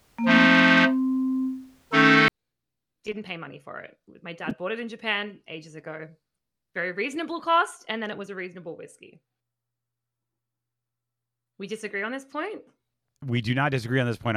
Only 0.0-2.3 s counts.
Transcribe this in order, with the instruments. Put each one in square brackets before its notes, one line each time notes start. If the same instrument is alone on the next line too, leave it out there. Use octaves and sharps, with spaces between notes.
[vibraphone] A#3
[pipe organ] F3 A3 D#4 [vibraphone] C4
[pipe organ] D#3 A3 D#4 A4 [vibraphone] C#4